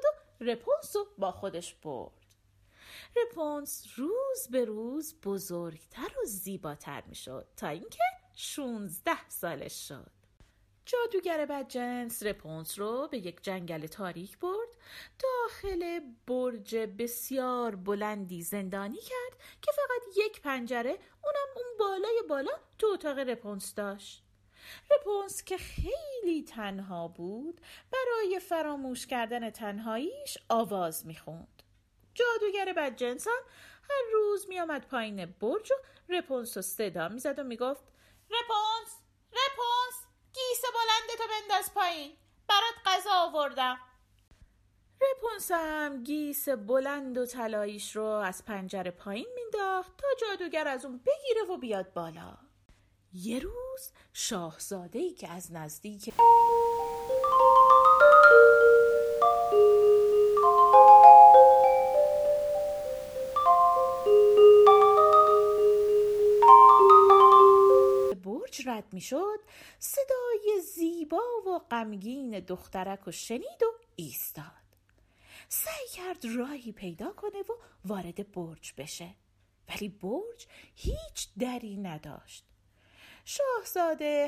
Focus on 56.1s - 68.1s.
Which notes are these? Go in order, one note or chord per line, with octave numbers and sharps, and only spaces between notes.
A#4 A#5
A#4
G5
C5
D6
C6
C5 A#5
C6
C5 D6
D#6
D5 F6
D#6
F6
A#4
A#4
D5
F5 D6
G#4
G#4
G#4
D6
F5 C6
C6
C5 G#5
G#5
F5 G#5
C5
G5
D5
D5
G5
C5
C5
D6
F5 C6
C5
G#4
G#4
G5 D6
D6
D#5 D#6
D#6
G#4 D#6
G#4
G#4
G#4
A#5
G5 C6
D6
G4
D#6
G5 D6
C6
D6
G4
C5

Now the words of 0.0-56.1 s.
و رپونس رو با خودش برد. رپونس روز به روز بزرگتر و زیباتر می‌شد تا اینکه 16 سالش شد. جادوگر بدجنس رپونس رو به یک جنگل تاریک برد داخل برج بسیار بلندی زندانی کرد که فقط یک پنجره اونم اون بالای بالا تو اتاق رپونس داشت. رپونس که خیلی تنها بود برای فراموش کردن تنهاییش آواز می‌خوند. جادوگر بدجنس هم هر روز میآمد پایین برج و رپونس رو صدا می‌زد و می‌گفت رپونس رپونس گیس تو بنداز پایین برات غذا آوردم. رپونس هم گیس بلند و طلاییش رو از پنجره پایین مینداخت تا جادوگر از اون بگیره و بیاد بالا. یه روز شاهزاده ای که از نزدیک